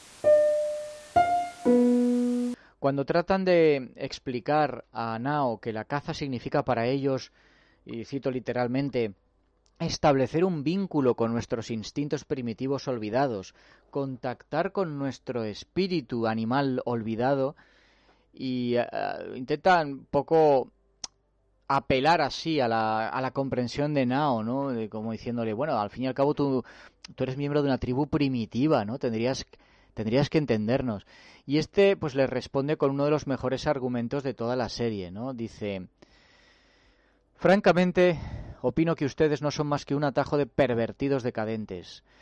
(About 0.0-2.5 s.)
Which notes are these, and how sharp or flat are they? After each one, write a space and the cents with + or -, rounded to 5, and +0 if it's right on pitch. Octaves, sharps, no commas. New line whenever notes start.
D5 +35
F5 +10
B3 -20